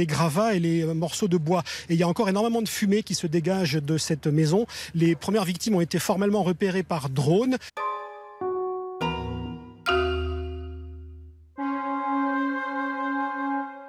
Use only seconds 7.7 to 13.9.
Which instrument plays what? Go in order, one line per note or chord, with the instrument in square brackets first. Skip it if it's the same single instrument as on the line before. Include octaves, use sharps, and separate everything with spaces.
[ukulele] G#4 D5 [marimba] A5 C6
[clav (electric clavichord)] F#4
[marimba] D2 [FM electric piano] E3 B3 [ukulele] A#4 A#5 B5
[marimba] G#2
D#2 F#4 F5 F6
[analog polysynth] C#4 [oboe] C5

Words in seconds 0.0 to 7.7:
gravats et les morceaux de bois. Et il y a encore énormément de fumée qui se dégage de cette maison. Les premières victimes ont été formellement repérées par drone.